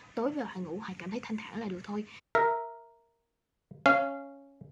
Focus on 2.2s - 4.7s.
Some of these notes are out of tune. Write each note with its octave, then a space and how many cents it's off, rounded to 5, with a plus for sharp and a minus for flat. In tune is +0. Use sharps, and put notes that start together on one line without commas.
A#4 +0 E5 +0
C#4 +0 F5 -20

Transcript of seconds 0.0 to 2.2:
Tối về hoài ngủ hoài cảm thấy thanh thản là được thôi.